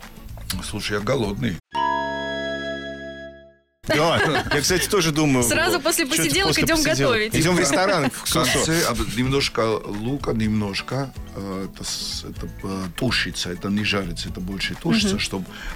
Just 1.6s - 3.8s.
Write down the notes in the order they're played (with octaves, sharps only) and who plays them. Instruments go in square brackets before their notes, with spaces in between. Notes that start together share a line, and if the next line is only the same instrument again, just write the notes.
[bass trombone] C#2 [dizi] E5 [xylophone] A#5 B5 [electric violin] G#6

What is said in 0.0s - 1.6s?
Слушай, я голодный.